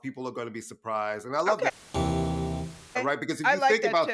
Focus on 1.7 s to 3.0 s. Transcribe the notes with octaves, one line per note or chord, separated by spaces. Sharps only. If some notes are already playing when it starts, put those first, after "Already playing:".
D#2 C3 E3